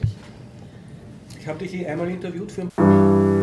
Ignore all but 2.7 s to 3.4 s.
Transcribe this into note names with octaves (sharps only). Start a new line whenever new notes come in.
G2 E3 G3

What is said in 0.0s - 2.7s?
mich. Ich habe dich eh einmal interviewt für einen